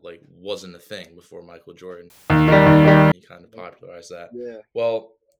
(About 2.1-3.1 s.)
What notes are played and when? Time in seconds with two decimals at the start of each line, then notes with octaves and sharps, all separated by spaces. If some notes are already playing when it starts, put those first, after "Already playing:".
2.30 D#2
2.48 D#3 G3
2.66 D#2
2.85 D#3 G3